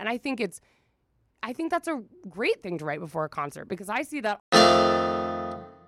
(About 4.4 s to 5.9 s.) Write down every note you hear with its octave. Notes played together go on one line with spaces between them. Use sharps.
F2 D#3 A3 D5 F5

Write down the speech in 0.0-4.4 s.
And I think it's, I think that's a great thing to write before a concert because I see that